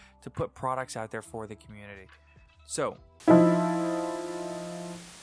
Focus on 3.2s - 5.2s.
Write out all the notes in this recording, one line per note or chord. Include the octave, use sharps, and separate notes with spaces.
F3 D#4 E4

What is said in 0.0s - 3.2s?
to put products out there for the community. So,